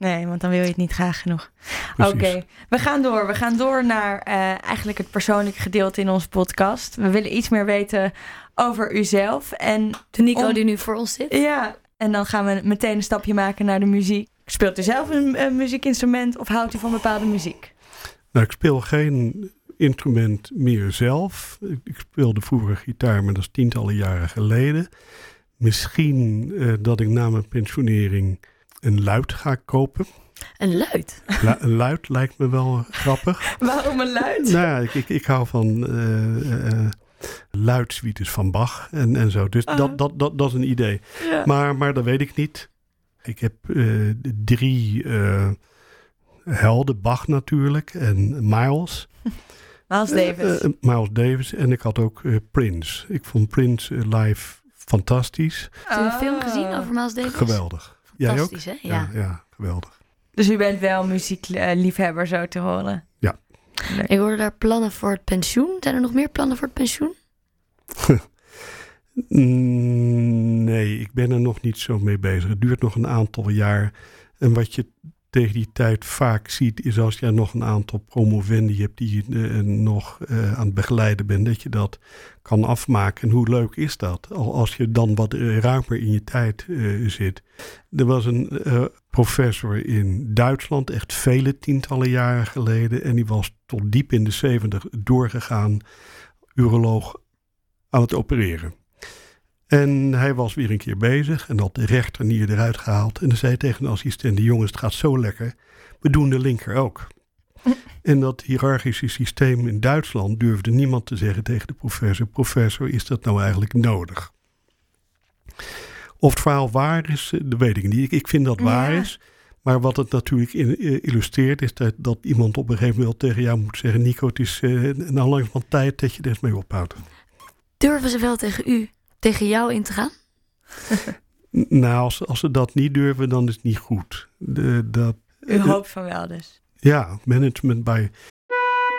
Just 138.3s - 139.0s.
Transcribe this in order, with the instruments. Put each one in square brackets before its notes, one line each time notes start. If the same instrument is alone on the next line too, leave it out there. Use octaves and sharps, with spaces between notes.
[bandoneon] B4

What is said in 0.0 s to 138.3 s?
nee, want dan wil je het niet graag genoeg. Oké, we gaan door. We gaan door naar eh, eigenlijk het persoonlijke gedeelte in onze podcast. We willen iets meer weten over uzelf. En De Nico Om- die nu voor ons zit? ja, en dan gaan we meteen een stapje maken naar de muziek. Speelt u zelf een, een muziekinstrument of houdt u van bepaalde muziek? Nou, ik speel geen instrument meer zelf. Ik, speelde vroeger gitaar, maar dat is tientallen jaren geleden. Misschien eh, dat ik na mijn pensionering een luid ga kopen. Een luid. Lu- een luid lijkt me wel grappig. Waarom een luid? Nou ja, ik, ik, ik hou van eh eh luidsuites van Bach en, en zo. Dus dat, dat, dat, dat is een idee. Ja. Maar, maar dat weet ik niet. Ik heb drie helden, Bach natuurlijk en Miles. Miles Davis. Eh, eh, Miles Davis en ik had ook eh, Prince. Ik vond Prince eh, live fantastisch. Heb je een film Ah. gezien over Miles Davis? Geweldig. Jij ook? Fantastisch, hè? Ja. Ja, ja, geweldig. Dus u bent wel muziekliefhebber zo te horen. Ja. Leuk. Ik hoorde daar plannen voor het pensioen. Zijn er nog meer plannen voor het pensioen? Mm, Nee, ik ben er nog niet zo mee bezig. Het duurt nog een aantal jaar. En wat je tegen die tijd vaak ziet, is als je nog een aantal promovendi hebt die je eh, nog eh, aan het begeleiden bent, dat je dat kan afmaken. En hoe leuk is dat? Al als je dan wat eh, ruimer in je tijd zit. Er was een professor in Duitsland, echt vele tientallen jaren geleden, en die was tot diep in de zeventig doorgegaan, uroloog aan het opereren. En hij was weer een keer bezig en had de rechternier eruit gehaald. En dan zei tegen de assistent, jongens, het gaat zo lekker. We doen de linker ook. En dat hiërarchische systeem in Duitsland durfde niemand te zeggen tegen de professor. Professor, is dat nou eigenlijk nodig? Of het verhaal waar is, eh, dat weet ik niet. Ik, vind dat waar Ja. is. Maar wat het natuurlijk eh, illustreert is dat, dat iemand op een gegeven moment tegen jou moet zeggen... Nico, het is uh, nou van tijd dat je er eens mee ophoudt. Durven ze wel tegen u, tegen jou in te gaan? Nou, als, als ze dat niet durven, dan is het niet goed. De, dat, U hoopt van wel dus. ja, management by